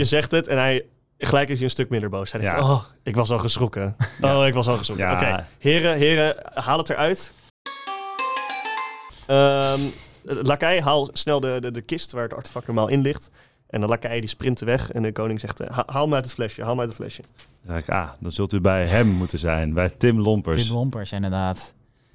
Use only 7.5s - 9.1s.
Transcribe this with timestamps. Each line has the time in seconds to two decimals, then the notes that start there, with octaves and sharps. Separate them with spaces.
7.66 C#5
7.87 G4
8.19 C5
8.36 G#5
8.49 G5
8.65 A4
8.77 C6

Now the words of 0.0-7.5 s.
je zegt het en hij... Gelijk is hij een stuk minder boos. Hij denkt, Ja. oh, ik was al geschrokken. Oh, ik was al geschrokken. Ja. Oké, heren, heren, haal het eruit.